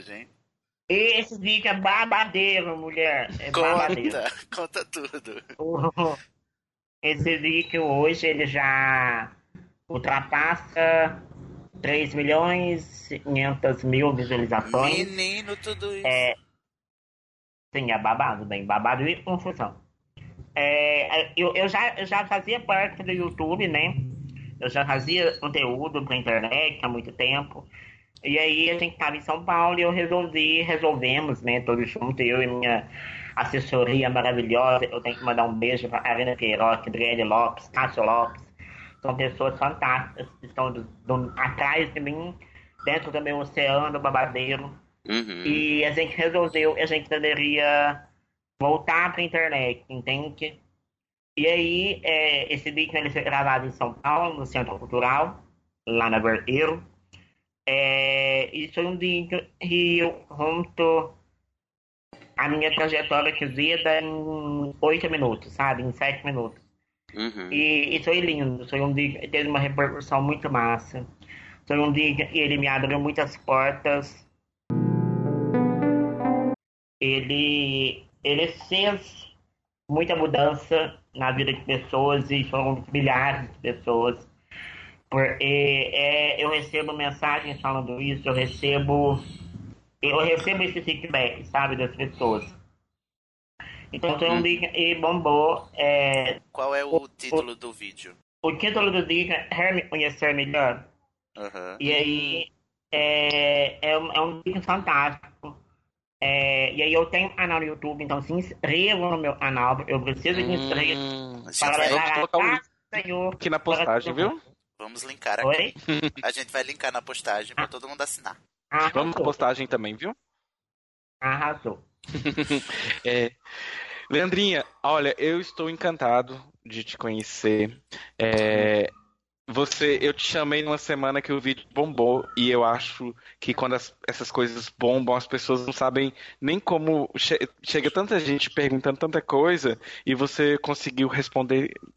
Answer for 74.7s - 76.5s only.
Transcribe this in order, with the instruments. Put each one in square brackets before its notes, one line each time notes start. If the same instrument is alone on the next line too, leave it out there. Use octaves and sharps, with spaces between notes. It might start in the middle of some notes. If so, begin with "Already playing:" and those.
Already playing: [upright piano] B2 G#3 [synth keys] D#3 F3
[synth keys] D3
B3
D4
B3
C4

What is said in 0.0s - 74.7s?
gente? Esse vídeo é babadeiro, mulher. É babadeiro. Conta, conta tudo. O- Esse vídeo hoje ele já ultrapassa 3 milhões e 500 mil visualizações. Menino, tudo isso. É, sim, é babado, bem babado e confusão. É, eu, eu, já, eu já fazia parte do YouTube, né? Eu já fazia conteúdo pra internet há muito tempo. E aí a gente tava em São Paulo e eu resolvi, resolvemos, né, todos juntos, eu e minha assessoria maravilhosa. Eu tenho que mandar um beijo pra Arena Queiroz, Adriele Lopes, Cássio Lopes. São pessoas fantásticas que estão do- do- atrás de mim, dentro do meu oceano babadeiro. Uhum. E a gente resolveu, a gente deveria voltar pra internet, entende? E aí, é, esse vídeo ele foi gravado em São Paulo, no Centro Cultural, lá na Verteiro. É, e foi um vídeo que eu conto a minha trajetória de vida em oito minutos, sabe? Em sete minutos. Uhum. E, e foi lindo, foi um dia que teve uma repercussão muito massa. Foi um dia que ele me abriu muitas portas.